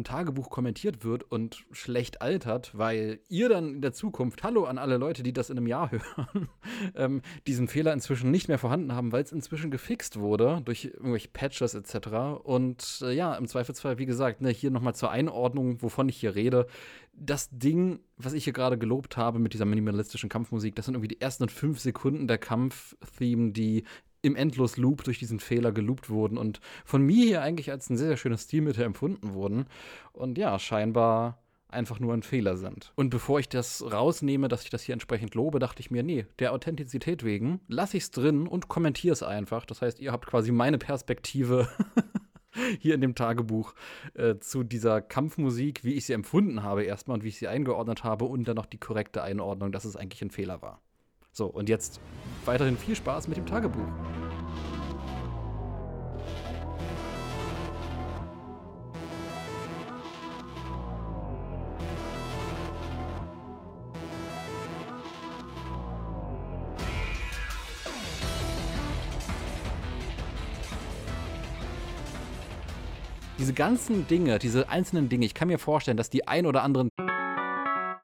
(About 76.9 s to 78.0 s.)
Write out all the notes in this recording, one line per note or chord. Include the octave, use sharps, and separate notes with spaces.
F#3
A4 C#5
C#4
F#3 B4 D5
C#4
C#5 E5
F#3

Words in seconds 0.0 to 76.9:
Tagebuch kommentiert wird und schlecht altert, weil ihr dann in der Zukunft, hallo an alle Leute, die das in einem Jahr hören, ähm, diesen Fehler inzwischen nicht mehr vorhanden haben, weil es inzwischen gefixt wurde durch irgendwelche Patches etc. Und äh, ja, im Zweifelsfall, wie gesagt, ne, hier nochmal zur Einordnung, wovon ich hier rede das Ding, was ich hier gerade gelobt habe mit dieser minimalistischen Kampfmusik, das sind irgendwie die ersten fünf Sekunden der Kampftheme, die im Endlos-Loop durch diesen Fehler geloopt wurden und von mir hier eigentlich als ein sehr, sehr schönes Stilmittel empfunden wurden. Und ja, scheinbar einfach nur ein Fehler sind. Und bevor ich das rausnehme, dass ich das hier entsprechend lobe, dachte ich mir, nee, der Authentizität wegen lasse ich es drin und kommentiere es einfach. Das heißt, ihr habt quasi meine Perspektive hier in dem Tagebuch äh, zu dieser Kampfmusik, wie ich sie empfunden habe erstmal und wie ich sie eingeordnet habe und dann noch die korrekte Einordnung, dass es eigentlich ein Fehler war. So, und jetzt weiterhin viel Spaß mit dem Tagebuch. Diese ganzen Dinge, diese einzelnen Dinge, ich kann mir vorstellen, dass die ein oder anderen